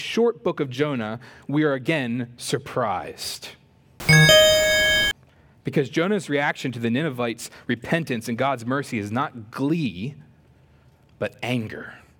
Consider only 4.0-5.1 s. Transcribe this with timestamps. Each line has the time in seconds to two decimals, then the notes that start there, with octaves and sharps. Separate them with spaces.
4.09 D#3 G#6 C#7
4.29 D#5 G7